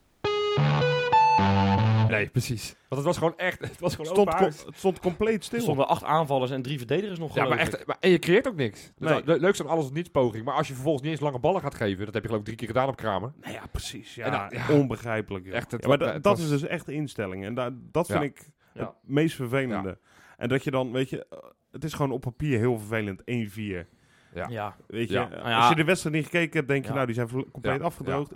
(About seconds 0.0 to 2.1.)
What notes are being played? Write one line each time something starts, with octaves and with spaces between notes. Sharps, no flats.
G#4
D2
B4
A5
G2
A2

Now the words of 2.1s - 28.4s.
hè. Nee, precies. Want het was gewoon echt... Het was gewoon het, stond open het stond compleet Er stil. stonden acht aanvallers en drie verdedigers nog Ja, maar echt, maar, en je creëert ook niks. Dat Nee. is le- leuk alles of niets poging. Maar als je vervolgens niet eens lange ballen gaat geven, dat heb je geloof ik drie keer gedaan op Kramer. Nou ja, precies. Ja, En dan- ja. onbegrijpelijk. Echt, het Ja, maar dat was- is dus echt de instelling. En da- dat vind ik het meest vervelende. En dat je dan, weet je, eh, het is gewoon op papier heel vervelend. 1-4. Ja. Ja. Weet je, Ja. Eh, Nou als je de wedstrijd niet gekeken hebt, denk je, Ja. nou, die zijn compleet Ja. afgedroogd.